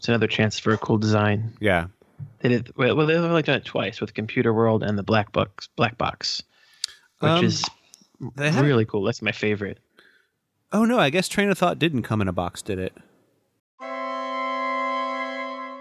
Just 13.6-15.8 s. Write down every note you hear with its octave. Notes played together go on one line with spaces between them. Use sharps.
C4 C#5 E5 C6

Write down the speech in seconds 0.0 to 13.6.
It's another chance for a cool design. yeah. They did well. They've only done it twice with Computer World and the Black Box, Black Box, which Um, is They have, really cool. That's my favorite. Oh no, I guess Train of Thought didn't come in a box, did it?